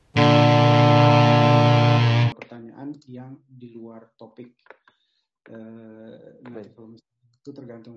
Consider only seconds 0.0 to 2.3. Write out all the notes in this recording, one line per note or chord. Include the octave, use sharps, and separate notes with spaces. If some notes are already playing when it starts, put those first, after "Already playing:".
A#2 D3